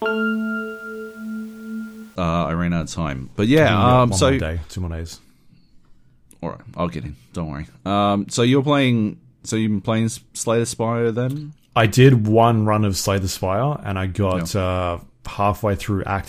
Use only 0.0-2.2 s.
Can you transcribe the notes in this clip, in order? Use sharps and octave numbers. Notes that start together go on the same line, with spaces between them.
A3 F6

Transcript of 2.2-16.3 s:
Uh, I ran out of time. But yeah, One um, more so day, two more days. all right, I'll get in. Don't worry. Um, so you're playing. So you've been playing Slay the Spire then? I did one run of Slay the Spire, and I got uh, halfway through Act